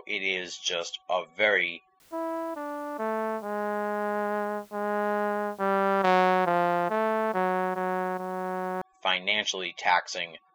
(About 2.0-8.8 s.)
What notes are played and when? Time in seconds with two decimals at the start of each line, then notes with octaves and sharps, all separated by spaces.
2.13 E4
2.56 D4
2.99 A3
3.43 G#3
4.73 G#3
5.60 G3
6.03 F#3
6.46 F3
6.90 A3
7.33 F#3
7.76 F#3
8.19 F#3